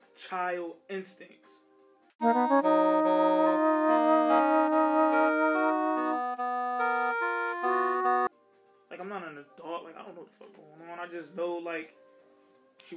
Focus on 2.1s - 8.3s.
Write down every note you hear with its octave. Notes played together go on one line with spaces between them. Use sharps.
A#3 D#4
B3
C#4
F#3 D#4
F#3
F4
A#3
C#4
C#4
A#4
F#4
B3
B3
A#4
F4
B3 F#4
B3